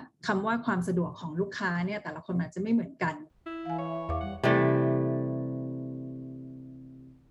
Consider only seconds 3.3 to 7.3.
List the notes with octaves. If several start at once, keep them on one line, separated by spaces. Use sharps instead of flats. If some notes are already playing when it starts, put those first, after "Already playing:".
E4
E3 F5 G#5
C#5 E5
E2 E5 F5 D6
G3 F#5
C3 E3 G3 A3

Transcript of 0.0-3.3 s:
คำว่าความสะดวกของลูกค้าเนี่ยแต่ละคนอาจจะไม่เหมือนกัน